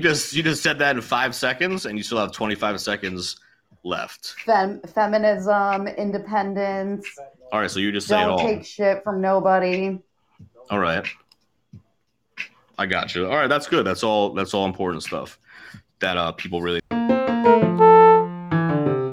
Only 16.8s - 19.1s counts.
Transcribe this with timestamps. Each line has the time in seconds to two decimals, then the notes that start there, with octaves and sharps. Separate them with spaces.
16.91 A#3
17.09 C4
17.27 A#3
17.44 A3 A#4
17.62 F3
17.80 A4
18.51 E3
18.69 D3
18.86 C3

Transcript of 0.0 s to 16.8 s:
just you just said that in five seconds, and you still have 25 seconds left. Fem- feminism, independence, All right, so you just say don't all. take shit from nobody. All right. I got you. All right, that's good. That's all. That's all important stuff that uh, people really